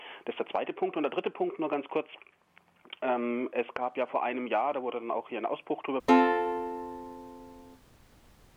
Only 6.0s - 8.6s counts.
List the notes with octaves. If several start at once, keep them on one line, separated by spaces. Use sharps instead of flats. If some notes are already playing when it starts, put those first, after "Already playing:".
C4 F4 A4